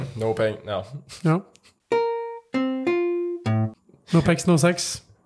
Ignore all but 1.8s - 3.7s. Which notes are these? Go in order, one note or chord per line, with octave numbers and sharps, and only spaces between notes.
A#4
C4
F4
A2